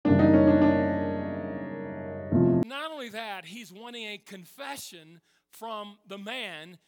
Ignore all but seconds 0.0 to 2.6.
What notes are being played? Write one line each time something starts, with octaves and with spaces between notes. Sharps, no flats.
F#2 C#3 E3 G3 A#3 D4
D#4
C#4
D4
D4
E2 C3 F3 A3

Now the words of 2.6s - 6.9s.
not only that, he's wanting a confession from the man